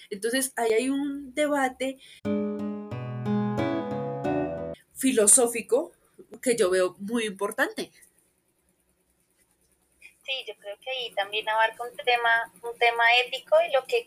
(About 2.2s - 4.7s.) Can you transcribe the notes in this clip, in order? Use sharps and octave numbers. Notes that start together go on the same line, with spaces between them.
G#3 D4
G#3
B2
G#3
B3 C#4 E4
C#3
E2 D4 F#4
B3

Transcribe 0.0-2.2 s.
Entonces, ahí hay un debate